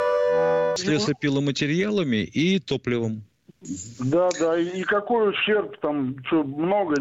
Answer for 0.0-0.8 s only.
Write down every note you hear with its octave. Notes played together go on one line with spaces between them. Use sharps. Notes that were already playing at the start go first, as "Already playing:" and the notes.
Already playing: B4 D5
E3 B3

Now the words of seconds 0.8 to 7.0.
с лесопиломатериалами и топливом. Да, да. И какой ущерб там? Что, много,